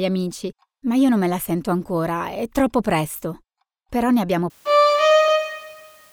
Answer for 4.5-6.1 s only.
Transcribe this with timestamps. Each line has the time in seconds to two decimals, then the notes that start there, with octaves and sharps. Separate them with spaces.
4.67 D5
5.00 D#5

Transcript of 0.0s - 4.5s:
amici, ma io non me la sento ancora, è troppo presto. Però ne abbiamo